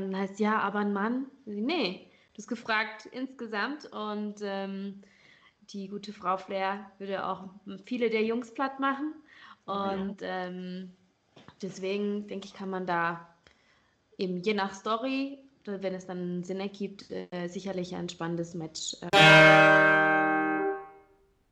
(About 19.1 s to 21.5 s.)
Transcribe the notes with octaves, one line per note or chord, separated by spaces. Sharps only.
D#3 G3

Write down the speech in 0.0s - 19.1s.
Und dann heißt ja, aber ein Mann? Nee, du hast gefragt insgesamt. Und ähm, die gute Frau Flair würde auch viele der Jungs platt machen. Und ja. ähm, deswegen denke ich, kann man da eben je nach Story wenn es dann Sinn ergibt, äh, sicherlich ein spannendes Match äh,